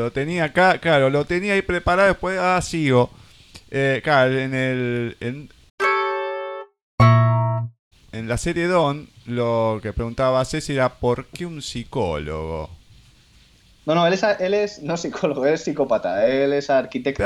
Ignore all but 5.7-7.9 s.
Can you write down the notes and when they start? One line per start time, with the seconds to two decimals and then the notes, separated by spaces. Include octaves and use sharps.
5.80 G4 A4 C#5
7.00 A#2 E4 A#5 C#6